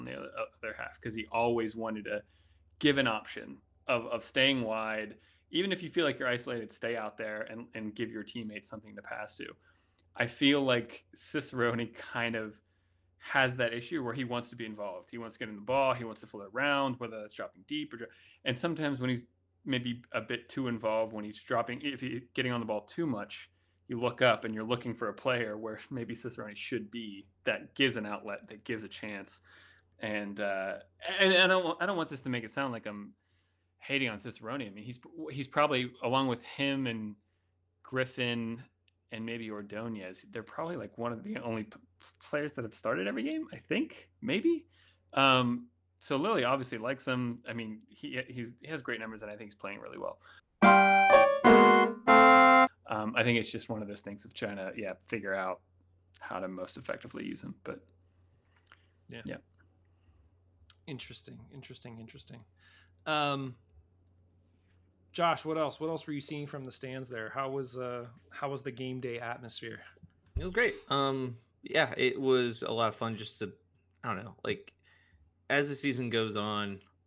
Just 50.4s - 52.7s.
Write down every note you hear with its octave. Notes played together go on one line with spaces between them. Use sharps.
G3 F5 G5 C6
C#5 D5
G#3 A#3 B3 F#4 C6
A3 C4 F5